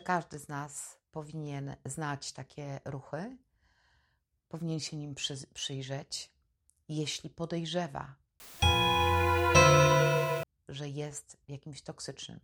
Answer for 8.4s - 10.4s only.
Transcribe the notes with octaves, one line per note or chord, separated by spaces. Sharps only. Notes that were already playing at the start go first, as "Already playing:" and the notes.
F2 F4 B4 G#5
D3 E4 C5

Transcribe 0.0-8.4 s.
każdy z nas powinien znać takie ruchy, powinien się nim przy, przyjrzeć, jeśli podejrzewa,